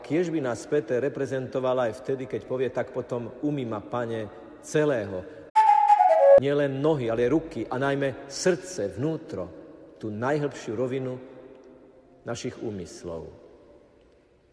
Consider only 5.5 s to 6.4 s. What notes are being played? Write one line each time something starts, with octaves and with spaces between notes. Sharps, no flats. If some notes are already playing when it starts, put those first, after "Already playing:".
A5
G#5
G#5
F#5
E5
C#5